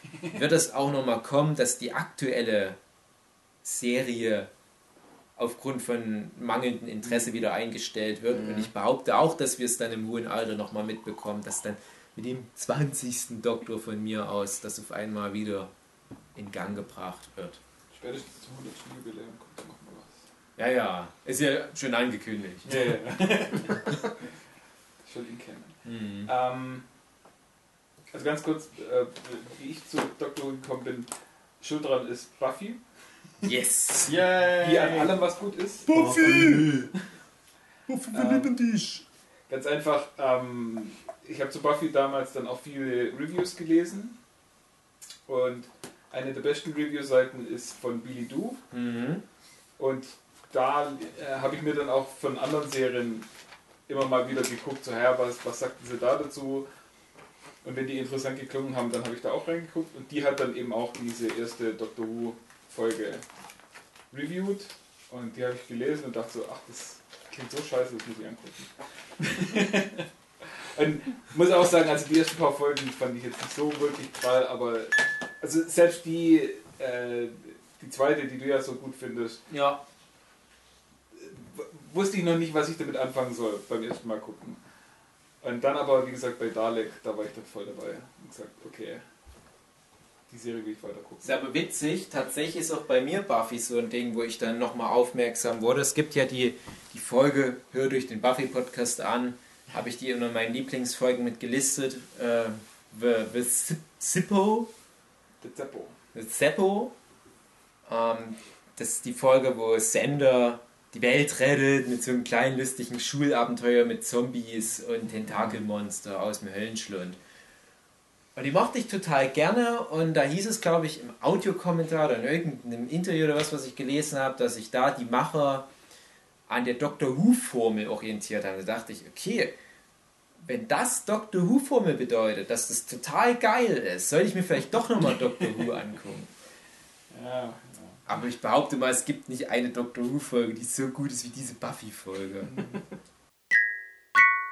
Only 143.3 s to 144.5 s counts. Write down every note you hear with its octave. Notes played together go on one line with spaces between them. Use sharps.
G#6 A#6 B6
C#6 F#6 A#6 B6 C#7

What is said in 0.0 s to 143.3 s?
wird es auch noch mal kommen, dass die aktuelle Serie aufgrund von mangelndem Interesse wieder eingestellt wird. Und ich behaupte auch, dass wir es dann im hohen Alter noch mal mitbekommen, dass dann mit dem 20. Doktor von mir aus das auf einmal wieder in Gang gebracht wird. Spätestens zum 100. Jubiläum kommt da noch mal was. Ja, ja, ist ja schon angekündigt. Ja, ja. ich will ihn kennen. Mhm. Ähm, also ganz kurz, äh, wie ich zu. Who gekommen bin, schuld daran ist Buffy, Yes! die an allem was gut ist. Buffy! Buffy, wir Ähm, lieben dich! Ganz einfach, ähm, ich habe zu Buffy damals dann auch viele Reviews gelesen und eine der besten Review-Seiten ist von Billy Do Mhm. und da äh, habe ich mir dann auch von anderen Serien immer mal wieder geguckt, so, ja, was, was sagten sie da dazu? Und wenn die interessant geklungen haben, dann habe ich da auch reingeguckt und die hat dann eben auch diese erste Doctor Who-Folge reviewed und die habe ich gelesen und dachte so, ach, das klingt so scheiße, das muss ich angucken. Und muss auch sagen, also die ersten paar Folgen fand ich jetzt nicht so wirklich prall, aber also selbst die, äh, die zweite, die du ja so gut findest, Ja. wusste ich noch nicht, was ich damit anfangen soll beim ersten Mal gucken. Und dann aber, wie gesagt, bei Dalek, da war ich dann voll dabei und gesagt, okay, die Serie will ich weiter gucken. Ist aber witzig, tatsächlich ist auch bei mir Buffy so ein Ding, wo ich dann nochmal aufmerksam wurde. Es gibt ja die, die Folge, hör durch den Buffy-Podcast an, habe ich die unter meinen Lieblingsfolgen mit gelistet. Äh, the, the Zip- Zippo, Der Zeppo. the Zeppo. Ähm, das ist die Folge, wo Sander die Welt rettet mit so einem kleinen lustigen Schulabenteuer mit Zombies und Tentakelmonster aus dem Höllenschlund. Und die mochte ich total gerne und da hieß es, glaube ich, im Audiokommentar oder in irgendeinem Interview oder was, was ich gelesen habe, dass sich da die Macher an der Doctor Who-Formel orientiert haben. Da dachte ich, okay, wenn das Doctor Who-Formel bedeutet, dass das total geil ist, sollte ich mir vielleicht doch nochmal Doctor Who angucken. Ja, ja. Aber ich behaupte mal, es gibt nicht eine Doctor Who-Folge, die so gut ist wie diese Buffy-Folge.